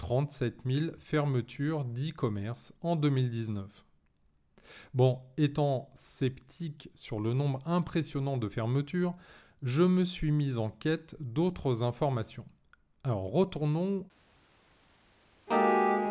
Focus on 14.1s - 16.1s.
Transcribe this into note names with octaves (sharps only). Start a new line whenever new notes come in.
G#3 A#3 D#4 F#4 G4 A4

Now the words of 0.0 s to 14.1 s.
37 000 fermetures d'e-commerce en 2019. Bon, étant sceptique sur le nombre impressionnant de fermetures, je me suis mis en quête d'autres informations. Alors retournons